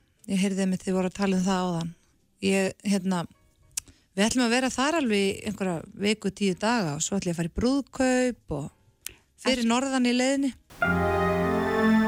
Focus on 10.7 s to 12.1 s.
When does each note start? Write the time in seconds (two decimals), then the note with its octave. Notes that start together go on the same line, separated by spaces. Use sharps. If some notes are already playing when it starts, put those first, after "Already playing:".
10.82 F2 G#3 G4 D#5 F5
11.36 A3 A6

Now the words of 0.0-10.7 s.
Ég heyrði mig þið voru að tala um það áðan. Ég, hérna við ætlum að vera þar alveg einhverja viku tíu daga og svo ætlum ég að fara í brúðkaup og fyrir norðan í leiðinni